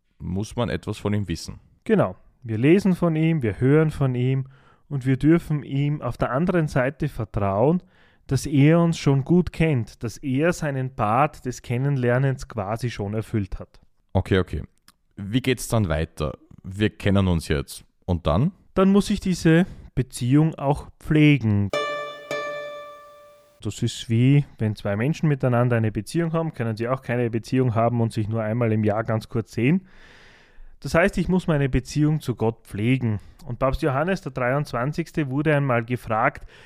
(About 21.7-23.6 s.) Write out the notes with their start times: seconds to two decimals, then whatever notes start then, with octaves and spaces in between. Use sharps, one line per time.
21.73 D5
22.31 D5